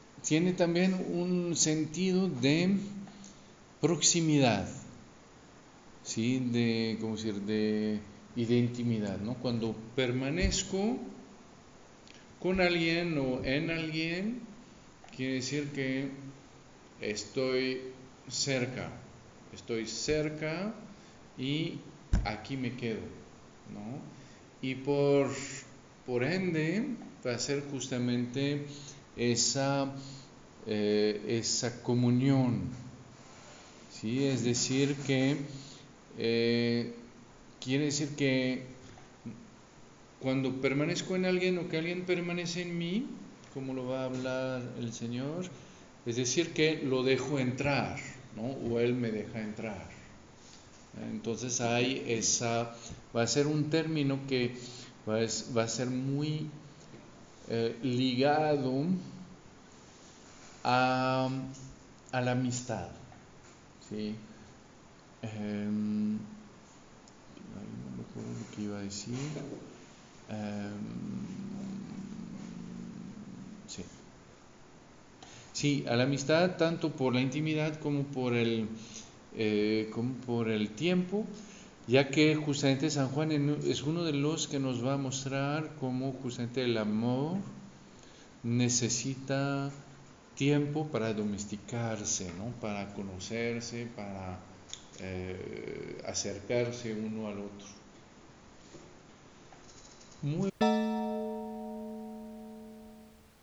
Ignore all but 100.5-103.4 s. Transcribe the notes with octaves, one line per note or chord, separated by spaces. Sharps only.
A3 A4 D#5 F#5 A#5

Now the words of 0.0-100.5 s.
tiene también un sentido de proximidad, ¿sí? de, ¿cómo decir? de, y de intimidad. ¿no? Cuando permanezco con alguien o en alguien, quiere decir que estoy cerca, estoy cerca y aquí me quedo, ¿no? Y por, por ende va a ser justamente esa, eh, esa comunión, ¿sí? Es decir que eh, quiere decir que cuando permanezco en alguien o que alguien permanece en mí, como lo va a hablar el Señor, es decir, que lo dejo entrar, ¿no? O Él me deja entrar. Entonces hay esa, va a ser un término que va a, ser muy eh, ligado a, a, la amistad, ¿sí? Eh, no me acuerdo lo que iba a decir. Sí. sí, a la amistad tanto por la intimidad como por el, eh, como por el tiempo, ya que justamente San Juan es uno de los que nos va a mostrar cómo justamente el amor necesita tiempo para domesticarse, ¿no? para conocerse, para eh, acercarse uno al otro. Muy